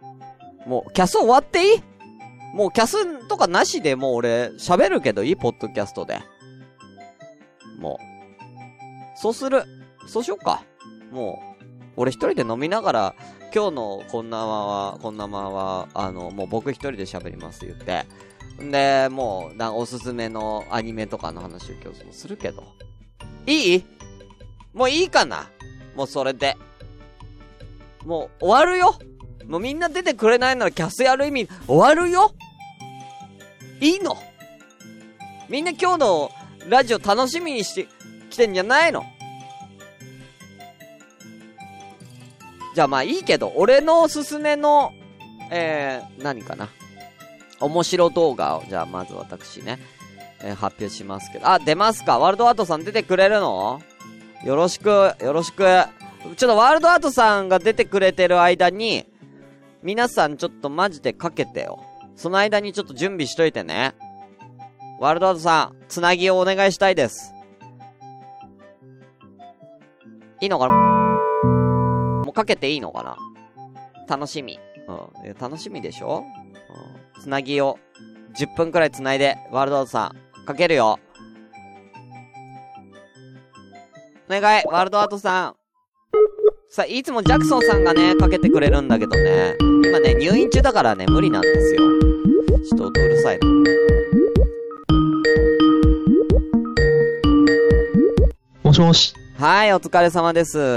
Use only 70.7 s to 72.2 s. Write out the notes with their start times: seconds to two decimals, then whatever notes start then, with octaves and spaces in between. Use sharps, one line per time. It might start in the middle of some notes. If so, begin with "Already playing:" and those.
Already playing: D2 C#3 F#3 A3 A4 B4 D5
71.43 E2 B2 F#3 B3